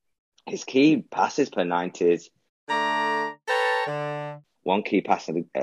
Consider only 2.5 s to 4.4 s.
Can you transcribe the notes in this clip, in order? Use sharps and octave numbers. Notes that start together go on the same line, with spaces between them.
D3 A3 D5 A#5
A4 B4 C#5 G5 A5 A#5
D3